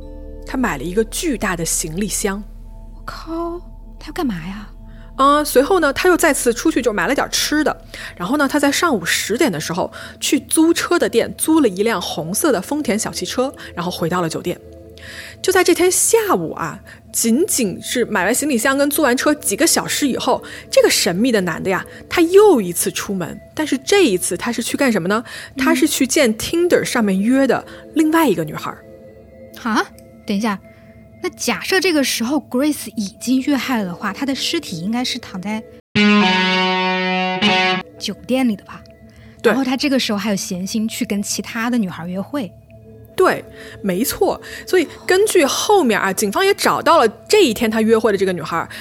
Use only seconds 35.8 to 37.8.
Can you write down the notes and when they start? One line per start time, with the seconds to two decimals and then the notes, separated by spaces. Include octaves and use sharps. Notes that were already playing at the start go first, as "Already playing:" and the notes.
35.96 G#3
36.21 F#3
37.42 G#3
37.48 F#3